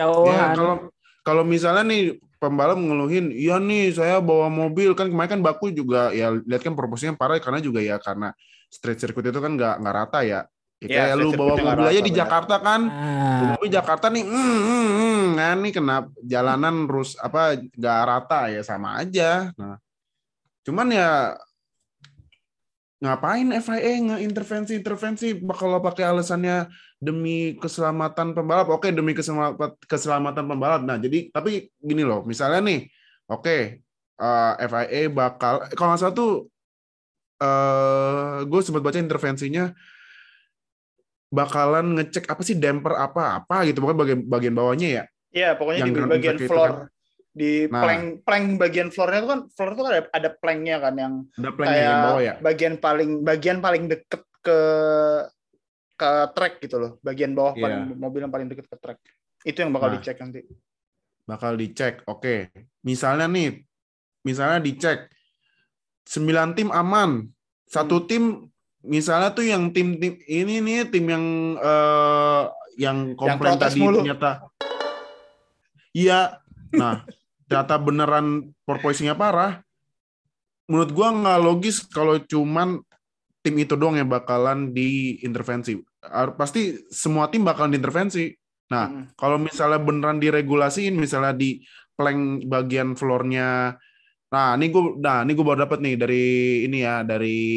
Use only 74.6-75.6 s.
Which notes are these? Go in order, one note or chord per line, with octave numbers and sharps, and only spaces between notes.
C#5
B4
D5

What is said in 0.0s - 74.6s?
Ya kalau kalau misalnya nih pembalap ngeluhin, iya nih saya bawa mobil kan kemarin kan Baku juga ya lihat kan proporsinya parah karena juga ya karena street circuit itu kan nggak nggak rata ya. Ya, Iya, kayak lu street bawa mobil aja di. Jakarta kan, Ah, Tapi Jakarta nih, hmm, hmm, hmm, kan nih kena jalanan rus apa nggak rata ya sama aja. Nah, cuman ya ngapain FIA ngeintervensi intervensi kalau pakai alasannya demi keselamatan pembalap. Oke demi keselamatan keselamatan pembalap. Nah jadi tapi gini loh, misalnya nih, oke eh, FIA bakal kalau nggak salah tuh eh gue sempat baca intervensinya bakalan ngecek apa sih damper apa apa gitu pokoknya bagian bagian bawahnya ya Iya, pokoknya Yang di bagian itu floor kan. Di Nah. plank plank bagian floornya itu kan floor itu kan ada, ada planknya kan yang ada plank kayak yang bawah ya? bagian paling bagian paling deket ke ke track gitu loh. Bagian bawah Iya. paling mobil yang paling deket ke track. Itu yang bakal Nah. dicek nanti. Bakal dicek oke. Misalnya nih misalnya dicek 9 tim aman. Satu tim misalnya tuh yang tim tim ini nih tim yang eh, yang komplain protes tadi mulu. ternyata.